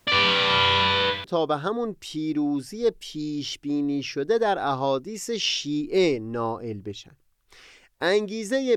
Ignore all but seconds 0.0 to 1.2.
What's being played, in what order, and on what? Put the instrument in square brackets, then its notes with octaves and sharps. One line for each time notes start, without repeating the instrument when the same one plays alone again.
[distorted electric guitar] B4 D5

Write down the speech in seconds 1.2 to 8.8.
تا به همون پیروزی پیش بینی شده در احادیث شیعه نائل بشن. انگیزه